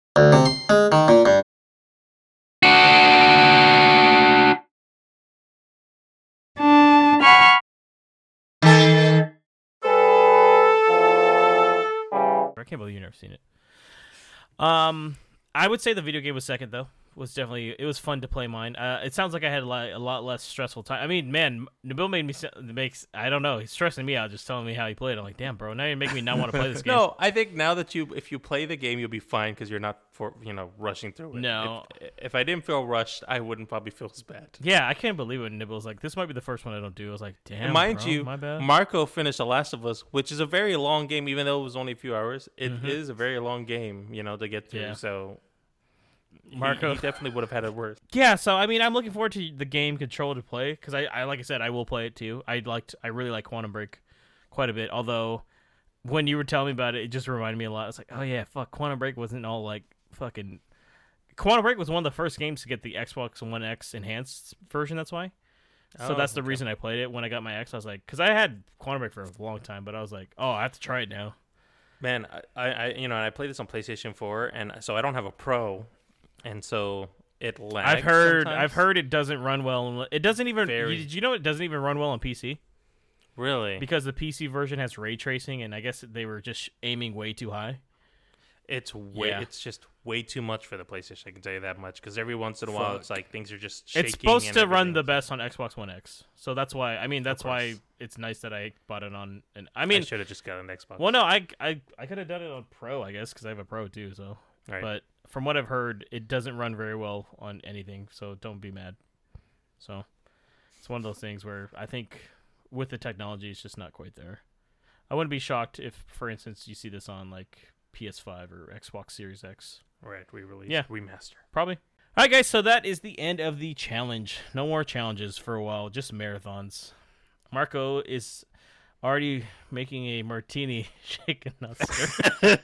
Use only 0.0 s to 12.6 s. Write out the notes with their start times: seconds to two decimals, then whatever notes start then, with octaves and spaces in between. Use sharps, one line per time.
0.16 D2
0.33 C3
0.46 C6
0.70 G#3
0.92 D#3
1.08 A#2
1.26 G2
2.63 D4 F#4
6.59 D4 A5
7.20 F#5 G#5 B5 C#6 F6
8.62 D#3 A4
9.83 G3 G#4 A4 B4
10.86 E2 E3 F3
12.11 C#3 E3 G3